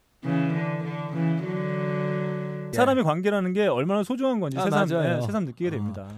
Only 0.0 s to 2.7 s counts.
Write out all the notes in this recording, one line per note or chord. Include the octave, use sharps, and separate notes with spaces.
C#3 E3
D3
D3
C#3 E3
D3 F#3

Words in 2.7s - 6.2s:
사람의 관계라는 게 얼마나 소중한 건지 아, 새삼. 예, 새삼 느끼게 어. 됩니다.